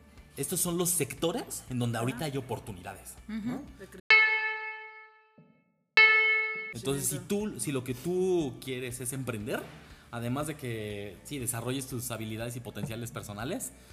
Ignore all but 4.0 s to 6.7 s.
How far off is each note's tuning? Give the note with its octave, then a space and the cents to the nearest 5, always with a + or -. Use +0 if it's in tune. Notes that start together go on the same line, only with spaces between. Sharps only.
A4 -20
A4 -15